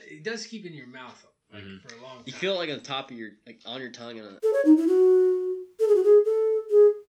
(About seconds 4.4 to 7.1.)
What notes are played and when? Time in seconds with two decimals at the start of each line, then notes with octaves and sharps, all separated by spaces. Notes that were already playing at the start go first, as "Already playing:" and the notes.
4.43 A4
4.53 C#5
4.65 D#4
4.77 E4
4.88 F#4
5.80 A4
5.88 G#4
5.95 F#4
6.04 G#4
6.25 A4
6.70 G#4